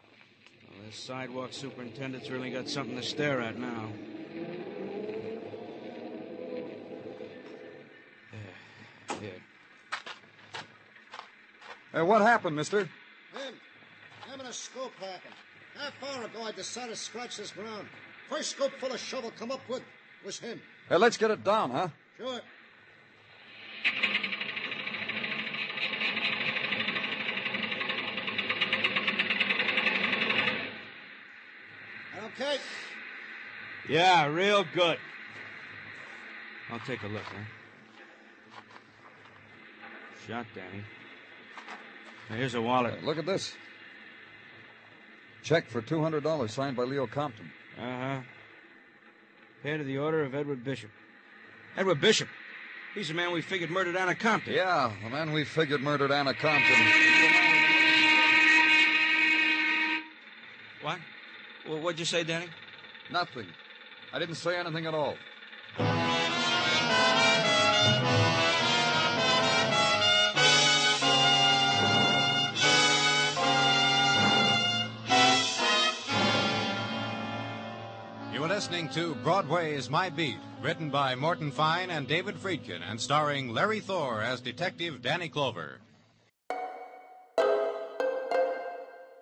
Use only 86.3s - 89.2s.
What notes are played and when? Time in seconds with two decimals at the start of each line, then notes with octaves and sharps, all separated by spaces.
86.50 F#5
87.38 G#4 C5 E5
88.00 C5
88.31 C5 F5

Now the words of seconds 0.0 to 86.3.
Well, this sidewalk superintendent's really got something to stare at now. Yeah. Yeah. Hey, what happened, mister? Him. Him and a scoop happened. Half hour ago, I decided to scratch this ground. First scoop full of shovel come up with was him. Hey, let's get it down, huh? Sure. Okay. Yeah, real good. I'll take a look, huh? Shot, Danny. Here's a wallet. Hey, look at this. Check for $200 signed by Leo Compton. Uh huh. Paid to the order of Edward Bishop. Edward Bishop? He's the man we figured murdered Anna Compton. Yeah, the man we figured murdered Anna Compton. What? Well, what'd you say, Danny? Nothing. I didn't say anything at all. You are listening to Broadway's My Beat, written by Morton Fine and David Friedkin, and starring Larry Thor as Detective Danny Clover.